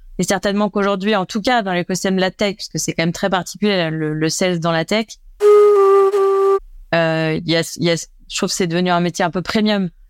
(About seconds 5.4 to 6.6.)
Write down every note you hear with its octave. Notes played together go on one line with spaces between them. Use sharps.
G#4
G4
G#4
G4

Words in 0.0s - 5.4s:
et certainement qu'aujourd'hui, en tout cas dans l'écosystème de la tech, parce que c'est quand même très particulier le, le sales dans la tech,